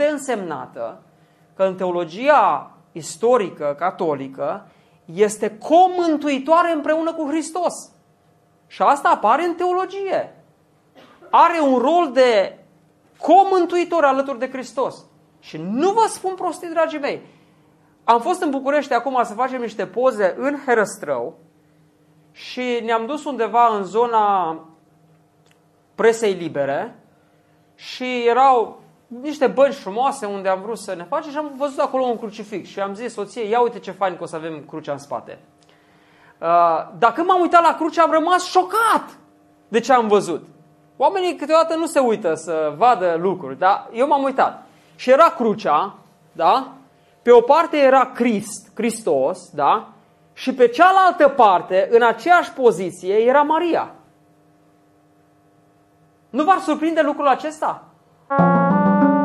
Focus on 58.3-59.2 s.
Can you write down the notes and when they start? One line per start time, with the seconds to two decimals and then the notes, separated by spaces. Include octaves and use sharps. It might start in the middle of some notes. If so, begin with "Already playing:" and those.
Already playing: C#4
58.39 F3
58.55 A#3
58.70 G3 D4
58.86 G3
59.01 C#4